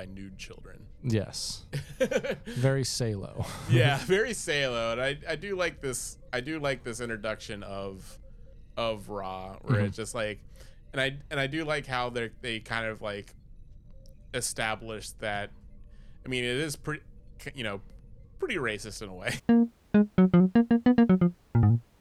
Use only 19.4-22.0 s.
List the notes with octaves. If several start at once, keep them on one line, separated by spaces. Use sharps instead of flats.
A#3
G#3
F#3
F3
F#3
A#3
A#3
B3
A#3
F#3
F3
A#2
G#2
A#2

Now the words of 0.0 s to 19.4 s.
nude children. Yes, very Salo. yeah, very Salo, and I, I do like this. I do like this introduction of of Ra, where mm-hmm. it's just like, and I and I do like how they they kind of like established that. I mean, it is pretty, you know, pretty racist in a way.